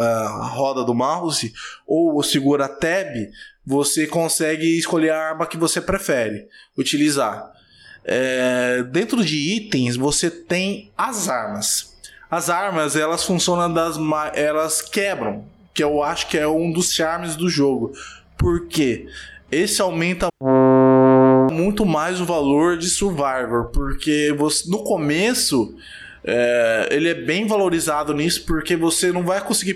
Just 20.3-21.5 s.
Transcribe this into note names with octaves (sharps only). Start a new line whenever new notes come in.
C3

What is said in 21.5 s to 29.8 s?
muito mais o valor de Survivor. Porque você, no começo. é, ele é bem valorizado nisso porque você não vai conseguir